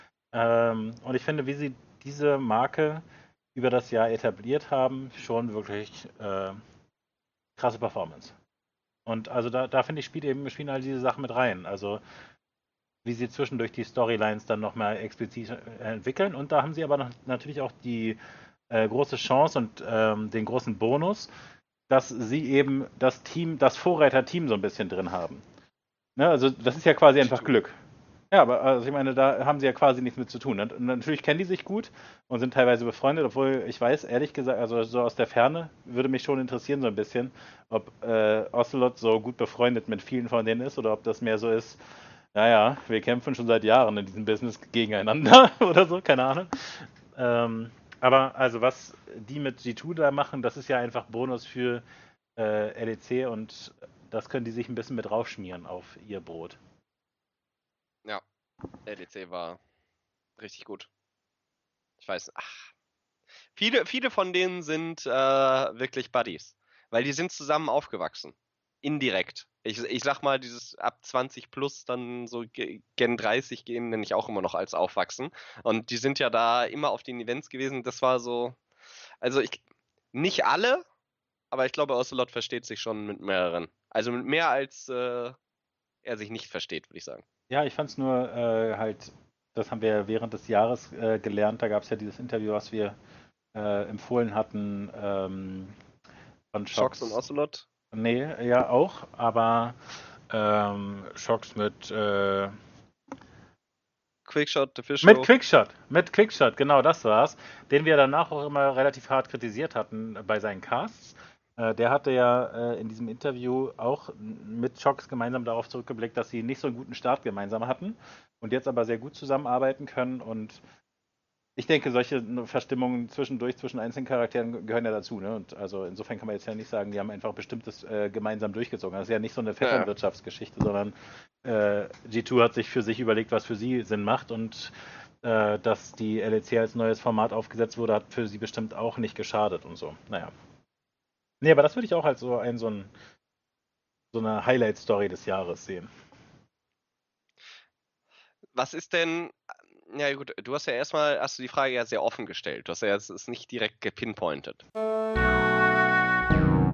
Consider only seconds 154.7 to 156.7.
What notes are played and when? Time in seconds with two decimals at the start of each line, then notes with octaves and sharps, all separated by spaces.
154.76 A3
155.16 B1 F#4
156.30 C2 F#2 B2 D#3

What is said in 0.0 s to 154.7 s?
Ähm, und ich finde, wie sie diese Marke über das Jahr etabliert haben, schon wirklich äh, krasse Performance. Und also da, da finde ich, spielt eben, spielen all diese Sachen mit rein. Also wie sie zwischendurch die Storylines dann nochmal explizit äh, entwickeln. Und da haben sie aber noch, natürlich auch die äh, große Chance und ähm, den großen Bonus, dass sie eben das Team, das Vorreiter-Team so ein bisschen drin haben. Ne, also das ist ja quasi einfach Glück. Ja, aber also ich meine, da haben sie ja quasi nichts mit zu tun. Und natürlich kennen die sich gut und sind teilweise befreundet, obwohl ich weiß, ehrlich gesagt, also so aus der Ferne würde mich schon interessieren so ein bisschen, ob äh, Ocelot so gut befreundet mit vielen von denen ist oder ob das mehr so ist, naja, wir kämpfen schon seit Jahren in diesem Business gegeneinander oder so, keine Ahnung. Ähm, aber also was die mit G2 da machen, das ist ja einfach Bonus für äh, LEC und das können die sich ein bisschen mit draufschmieren auf ihr Brot. Ja, LEC war richtig gut. Ich weiß, ach. Viele, viele von denen sind äh, wirklich Buddies, weil die sind zusammen aufgewachsen. Indirekt. Ich, ich sag mal, dieses ab 20 plus dann so Gen 30 gehen, nenne ich auch immer noch als Aufwachsen. Und die sind ja da immer auf den Events gewesen. Das war so, also ich, nicht alle, aber ich glaube, Ocelot versteht sich schon mit mehreren. Also mit mehr als äh, er sich nicht versteht, würde ich sagen. Ja, ich fand es nur äh, halt, das haben wir während des Jahres äh, gelernt. Da gab es ja dieses Interview, was wir äh, empfohlen hatten ähm, von Shocks. und Ocelot? Nee, ja auch, aber ähm, Shocks mit äh, Quickshot, The Fish Mit Quickshot, mit Quickshot, genau das war's. Den wir danach auch immer relativ hart kritisiert hatten bei seinen Casts. Äh, der hatte ja äh, in diesem Interview auch mit Shocks gemeinsam darauf zurückgeblickt, dass sie nicht so einen guten Start gemeinsam hatten und jetzt aber sehr gut zusammenarbeiten können. Und ich denke, solche Verstimmungen zwischendurch zwischen einzelnen Charakteren gehören ja dazu. Ne? Und also insofern kann man jetzt ja nicht sagen, die haben einfach bestimmtes äh, gemeinsam durchgezogen. Das ist ja nicht so eine Vetternwirtschaftsgeschichte, ja. sondern äh, G2 hat sich für sich überlegt, was für sie Sinn macht und äh, dass die LEC als neues Format aufgesetzt wurde, hat für sie bestimmt auch nicht geschadet und so. Naja. Nee, aber das würde ich auch als so ein, so ein so eine Highlight-Story des Jahres sehen. Was ist denn ja gut, du hast ja erstmal hast du die Frage ja sehr offen gestellt. Du hast ja jetzt es nicht direkt gepinpointet.